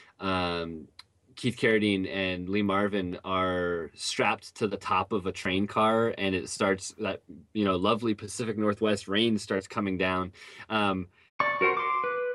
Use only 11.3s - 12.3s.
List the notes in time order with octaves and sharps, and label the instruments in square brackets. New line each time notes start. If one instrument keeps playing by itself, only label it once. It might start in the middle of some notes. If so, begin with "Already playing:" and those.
[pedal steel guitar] D5 C#6
F#4 A#4 C5 F#5 C6
C6 D6
B4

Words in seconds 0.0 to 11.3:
um, Keith Carradine and Lee Marvin are strapped to the top of a train car, and it starts that you know lovely Pacific Northwest rain starts coming down. Um,